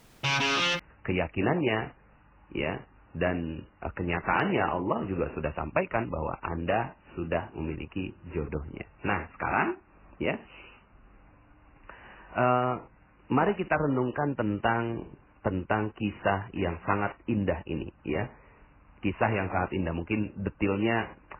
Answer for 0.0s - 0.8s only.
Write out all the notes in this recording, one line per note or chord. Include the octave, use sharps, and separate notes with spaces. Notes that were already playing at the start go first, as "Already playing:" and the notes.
C#3
C#3
F3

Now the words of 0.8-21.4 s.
Keyakinannya, ya, dan uh, kenyataannya Allah juga sudah sampaikan bahwa Anda sudah memiliki jodohnya. Nah, sekarang, ya, Uh, mari kita renungkan tentang tentang kisah yang sangat indah ini, ya. Kisah yang sangat indah. Mungkin detailnya